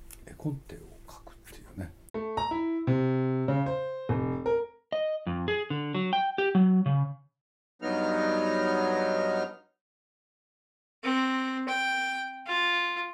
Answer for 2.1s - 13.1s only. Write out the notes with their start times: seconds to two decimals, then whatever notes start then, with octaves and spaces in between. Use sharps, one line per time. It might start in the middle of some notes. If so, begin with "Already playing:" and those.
2.14 A3
2.37 A#5
2.51 E4
2.87 C3
3.48 C#3
3.66 C5
4.09 F1
4.46 A#4
4.92 D#5
5.26 F2
5.48 G#4
5.70 D3
5.95 F#3
6.13 G5
6.38 G4
6.55 F#3
6.86 C#3
7.82 G2 F#3 B3 D#4 F6
11.04 C4
11.69 G5
12.46 F4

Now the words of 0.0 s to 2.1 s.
絵コンテを書くっていうね。